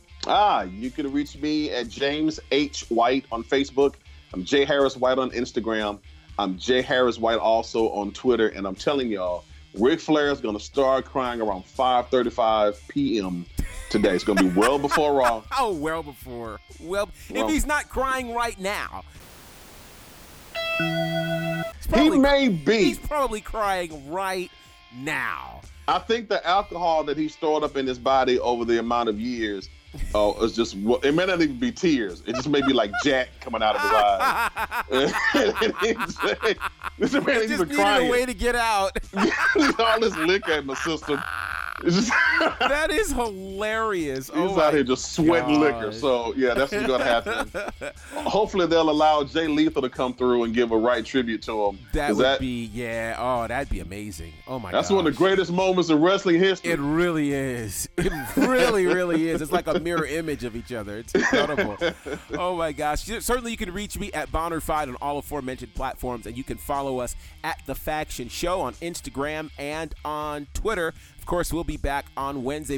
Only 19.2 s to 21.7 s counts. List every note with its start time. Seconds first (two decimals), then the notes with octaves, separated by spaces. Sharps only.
20.56 E5
20.80 E3 F#5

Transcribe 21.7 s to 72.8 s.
he's He may be. he's probably crying right now. I think the alcohol that he stored up in his body over the amount of years uh, is just. It may not even be tears. It just may be like Jack coming out of his eyes. this man ain't Just even crying. a way to get out. all this liquor in the system. That is hilarious. he's oh out here just sweating liquor. So yeah, that's what's gonna happen. Hopefully they'll allow Jay Lethal to come through and give a right tribute to him. That would be yeah. Oh, that'd be amazing. Oh my. God. That's one of the greatest moments in wrestling history. It really is. It really, really is. It's like a mirror image of each other. It's incredible. oh my gosh. Certainly, you can reach me at Bonnerfied on all aforementioned platforms, and you can follow us at The Faction Show on Instagram and on Twitter. Of course, we'll be back on Wednesday.